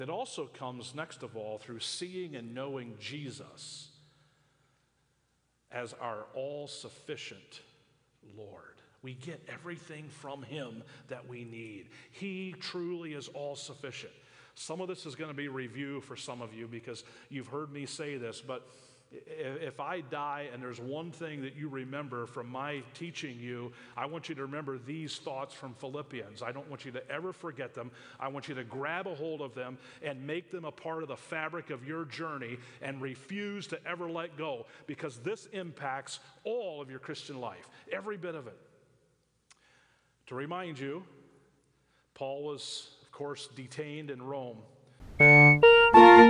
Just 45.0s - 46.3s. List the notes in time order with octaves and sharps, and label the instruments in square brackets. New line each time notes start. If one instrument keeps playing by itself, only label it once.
[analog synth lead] D3 [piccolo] C#7
[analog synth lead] A#4 [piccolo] F7
[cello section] A#3 A#4 [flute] F4 [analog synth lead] A5 [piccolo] C#6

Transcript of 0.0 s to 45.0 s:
It also comes, next of all, through seeing and knowing Jesus as our all sufficient Lord. We get everything from Him that we need. He truly is all sufficient. Some of this is going to be review for some of you because you've heard me say this, but if I die and there's one thing that you remember from my teaching you, I want you to remember these thoughts from Philippians. I don't want you to ever forget them. I want you to grab a hold of them and make them a part of the fabric of your journey and refuse to ever let go because this impacts all of your Christian life, every bit of it. To remind you, Paul was, course, detained in Rome